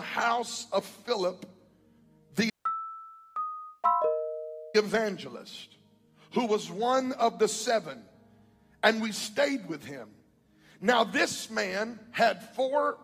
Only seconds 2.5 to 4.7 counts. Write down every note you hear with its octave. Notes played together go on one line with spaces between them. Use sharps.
E6
D#6
F5 B5 C6 E6
A#4 D#5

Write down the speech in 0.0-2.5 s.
house of Philip the